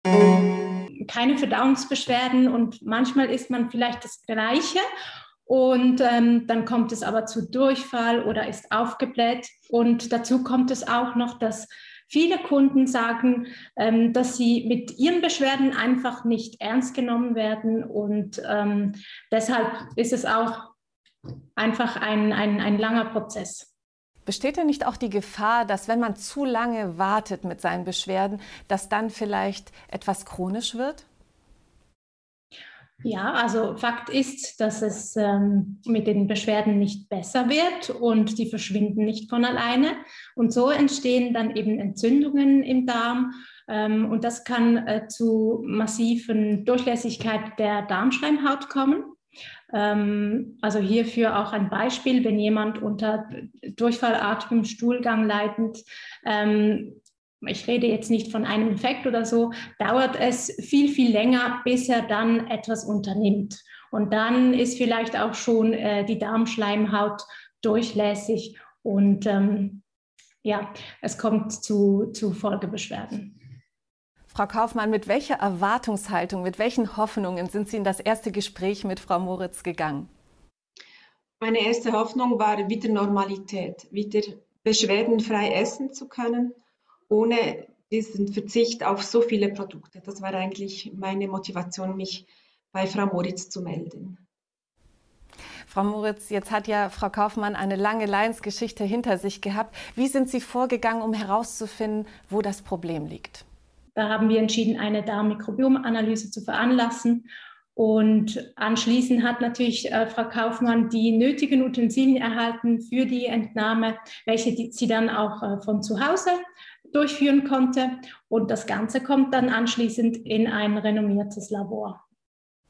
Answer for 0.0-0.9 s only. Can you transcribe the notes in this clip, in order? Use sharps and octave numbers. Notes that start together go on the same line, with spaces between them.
F#3
G#3
F#3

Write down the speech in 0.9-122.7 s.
keine Verdauungsbeschwerden und manchmal isst man vielleicht das Gleiche und ähm, dann kommt es aber zu Durchfall oder ist aufgebläht. Und dazu kommt es auch noch, dass viele Kunden sagen, ähm, dass sie mit ihren Beschwerden einfach nicht ernst genommen werden. Und ähm, deshalb ist es auch einfach ein, ein, ein langer Prozess. Besteht denn nicht auch die Gefahr, dass wenn man zu lange wartet mit seinen Beschwerden, dass dann vielleicht etwas chronisch wird? Ja, also Fakt ist, dass es ähm, mit den Beschwerden nicht besser wird und die verschwinden nicht von alleine. Und so entstehen dann eben Entzündungen im Darm. Ähm, und das kann äh, zu massiven Durchlässigkeit der Darmschleimhaut kommen. Ähm, also hierfür auch ein Beispiel, wenn jemand unter durchfallartigem Stuhlgang leidend, ähm, ich rede jetzt nicht von einem Infekt oder so, dauert es viel, viel länger, bis er dann etwas unternimmt. Und dann ist vielleicht auch schon äh, die Darmschleimhaut durchlässig und ähm, ja, es kommt zu, zu Folgebeschwerden. Frau Kaufmann, mit welcher Erwartungshaltung, mit welchen Hoffnungen sind Sie in das erste Gespräch mit Frau Moritz gegangen? Meine erste Hoffnung war wieder Normalität, wieder beschwerdenfrei essen zu können, ohne diesen Verzicht auf so viele Produkte. Das war eigentlich meine Motivation, mich bei Frau Moritz zu melden. Frau Moritz, jetzt hat ja Frau Kaufmann eine lange Leidensgeschichte hinter sich gehabt. Wie sind Sie vorgegangen, um herauszufinden, wo das Problem liegt? Da haben wir entschieden, eine Darmmikrobiomanalyse zu veranlassen. Und anschließend hat natürlich äh, Frau Kaufmann die nötigen Utensilien erhalten für die Entnahme, welche die, sie dann auch äh, von zu Hause durchführen konnte. Und das Ganze kommt dann anschließend in ein renommiertes Labor.